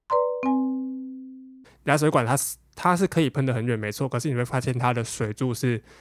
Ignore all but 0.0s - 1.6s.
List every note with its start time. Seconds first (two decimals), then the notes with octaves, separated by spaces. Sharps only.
0.10 B4 D5 A#5 C6
0.43 C4 G#5